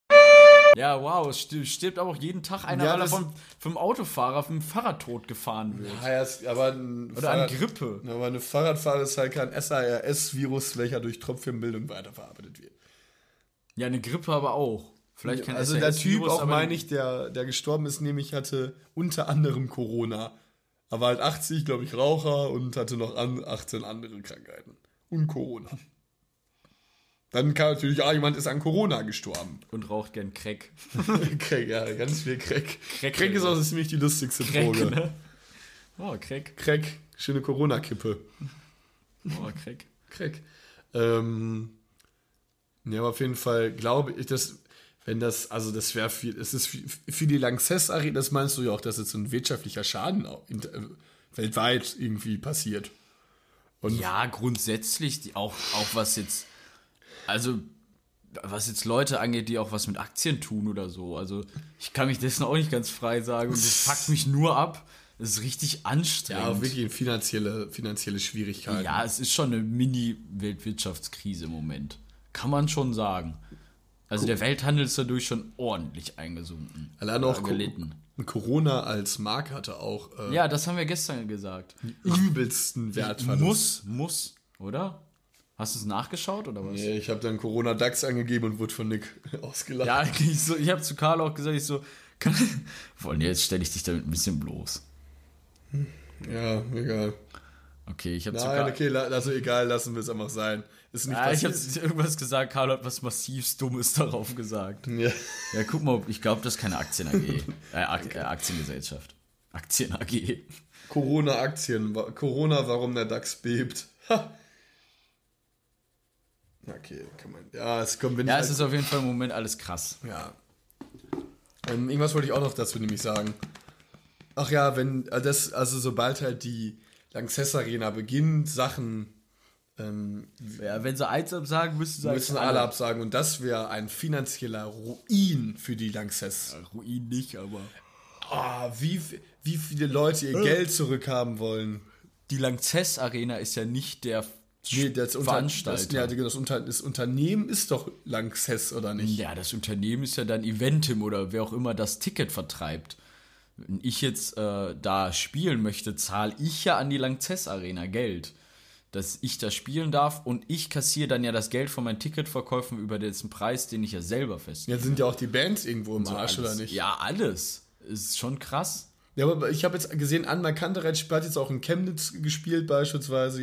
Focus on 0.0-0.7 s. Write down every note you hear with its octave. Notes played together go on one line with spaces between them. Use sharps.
D5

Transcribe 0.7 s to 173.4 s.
Ja, wow, es stirbt, aber auch jeden Tag einer, Ja, weil er vom, vom Autofahrer, vom Fahrradtod gefahren wird. Ja, es- aber ein Oder an Grippe. Ja, aber eine Fahrradfahrer ist halt kein SARS-Virus, welcher durch Tröpfchenbildung weiterverarbeitet wird. Ja, eine Grippe aber auch. Vielleicht kein also der Typ, auch meine ich, der, der gestorben ist, nämlich hatte unter anderem Corona. Er war halt 80, glaube ich, Raucher und hatte noch an, 18 andere Krankheiten. Und Corona. Dann kam natürlich, ah, jemand ist an Corona gestorben. Und raucht gern Crack. Crack, ja, ganz viel Crack. Crack, Crack ist auch ziemlich die lustigste Droge. Crack, ne? Oh, Crack. Crack, schöne Corona-Kippe. Oh, Crack. Crack. Ähm, ja, aber auf jeden Fall glaube ich, dass, wenn das, also das wäre viel, es ist für, die Lanxess Arena, das meinst du ja auch, dass jetzt so ein wirtschaftlicher Schaden äh, weltweit irgendwie passiert. Und Ja, grundsätzlich, auch, auch was jetzt, also, was jetzt Leute angeht, die auch was mit Aktien tun oder so. Also, ich kann mich dessen auch nicht ganz frei sagen und das fuckt mich nur ab. Das ist richtig anstrengend. ja, wirklich finanzielle, finanzielle Schwierigkeiten. Ja, es ist schon eine Mini-Weltwirtschaftskrise im Moment. Kann man schon sagen. Also der Welthandel ist dadurch schon ordentlich eingesunken. Allein auch gelitten. Co Corona als Marke hatte auch äh, Ja, das haben wir gestern gesagt. übelsten Wertverlust. Muss, muss, oder? Hast du es nachgeschaut oder was? Nee, ich habe dann Corona DAX angegeben und wurde von Nick ausgelacht. Ja, ich, so, ich habe zu Karl auch gesagt, ich so, kann, Boah, nee, jetzt stelle ich dich damit ein bisschen bloß. ja egal. Okay, ich habe zu Nein, okay, also egal, lassen wir es einfach sein. Ist nicht ah, ich habe passiert. irgendwas gesagt, Karl hat was massiv Dummes darauf gesagt. Ja. Ja, guck mal, ich glaube, das ist keine Aktien AG. Äh, äh, Aktiengesellschaft. Aktien AG. Corona-Aktien. Corona, warum der DAX bebt. Ha. Okay, kann man. Ja, es kommt, wenn Ja, es ist auf jeden Fall im Moment alles krass. Ja. Ähm, irgendwas wollte ich auch noch dazu nämlich sagen. Ach ja, wenn äh, das, also sobald halt die Lanxess Arena beginnt, Sachen ähm, Ja, wenn sie eins absagen, müssen sie müssen alle absagen und das wäre ein finanzieller Ruin für die Lanxess. Ruin nicht, aber. Ah, wie, wie viele Leute ihr Geld zurückhaben wollen. Die Lanxess Arena ist ja nicht der Nee, das, Unter, Veranstalter. das, ja, das, Unter, das Unternehmen ist doch Lanxess, oder nicht? Ja, das Unternehmen ist ja dann Eventim oder wer auch immer das Ticket vertreibt. Wenn ich jetzt äh, da spielen möchte, zahle ich ja an die Lanxess Arena Geld. Dass ich da spielen darf und ich kassiere dann ja das Geld von meinen Ticketverkäufen über den Preis, den ich ja selber festlege. Jetzt sind ja auch die Bands irgendwo im Arsch, Alles. oder nicht? Ja, alles. Ist schon krass. Ja, aber ich habe jetzt gesehen, Anna Kantereit hat jetzt auch in Chemnitz gespielt, beispielsweise